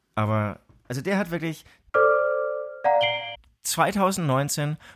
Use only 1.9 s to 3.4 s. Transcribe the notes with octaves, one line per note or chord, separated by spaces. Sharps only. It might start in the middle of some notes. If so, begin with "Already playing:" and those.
A4 C5 D5 D6 F6
D5 F5 F#5 A#5
C7 D7 F#7 G7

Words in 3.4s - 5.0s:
2019,